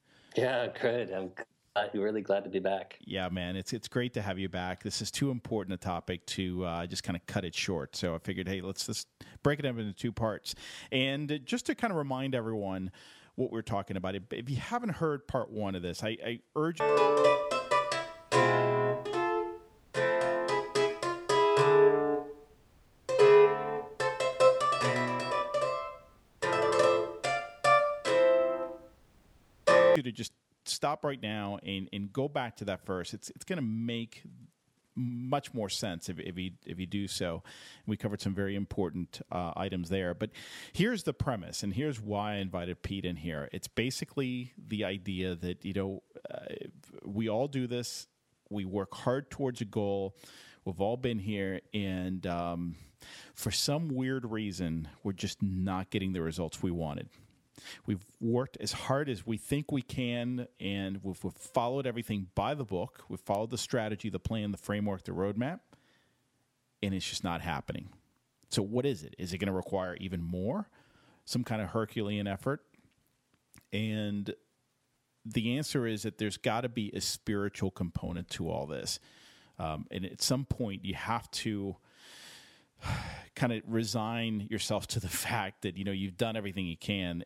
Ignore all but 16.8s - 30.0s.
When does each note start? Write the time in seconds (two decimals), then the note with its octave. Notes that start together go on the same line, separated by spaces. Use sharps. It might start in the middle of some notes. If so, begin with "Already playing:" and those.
Already playing: D3 A3 D4
16.89 C5
16.97 G#4 B4
17.17 C5
17.24 B4 D5
17.51 C5 E5
17.71 B4 D5
17.92 E4
18.32 B2 G#3 C4 E4 F4
19.05 G#4
19.13 F4 A4
19.94 F3 A3 C4 E4
20.21 F4
20.48 E4 G#4
20.75 E4 G#4
21.03 F4
21.29 E4 G#4
21.57 D3 F3 G#3
23.09 C5
23.18 D3 A3 C4 E4 G#4 B4
24.00 A4 C5
24.20 C5 E5
24.40 C5 E5
24.61 D5
24.72 E5
24.81 B2 A3 C4 E4 D5
24.96 E5
25.07 D5
25.20 E5
25.31 B4 D5
25.54 D5
25.61 C5 E5
26.42 A2 F3 F5
26.53 E5
26.62 D5
26.72 C5 E5
26.79 D5
26.83 C5 E5
27.24 D5 F5
27.64 D5 F5
28.05 F3 A3 C4 E4 C5 E5
29.67 A2 F3 A3 C4 D5